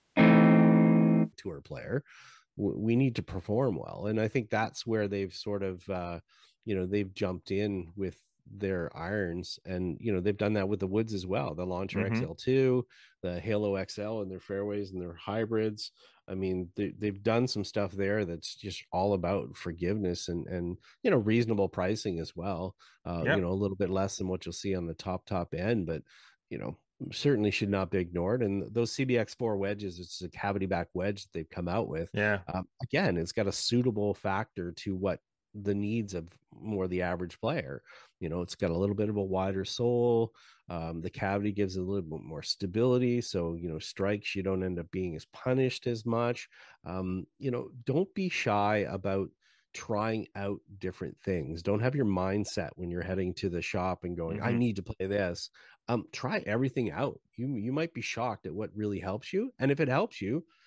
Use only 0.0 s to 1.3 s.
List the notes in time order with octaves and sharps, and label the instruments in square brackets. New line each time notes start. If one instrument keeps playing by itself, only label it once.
[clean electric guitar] E3 A3 C4 D#4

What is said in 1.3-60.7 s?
tour player. We need to perform well, and I think that's where they've sort of, uh, you know, they've jumped in with their irons, and you know, they've done that with the woods as well. The Launcher Mhm. XL2, the Halo XL, and their fairways and their hybrids. I mean, they, they've done some stuff there that's just all about forgiveness and and you know reasonable pricing as well. Uh, Yep. You know, a little bit less than what you'll see on the top top end, but you know certainly should not be ignored. And those CBX4 wedges, it's a cavity back wedge that they've come out with. Yeah. Um, again, it's got a suitable factor to what the needs of more the average player. You know, it's got a little bit of a wider sole. Um, the cavity gives a little bit more stability. So, you know, strikes, you don't end up being as punished as much. Um, you know, don't be shy about trying out different things. Don't have your mindset when you're heading to the shop and going, I Mhm. need to play this. Um, try everything out. You you might be shocked at what really helps you. And if it helps you,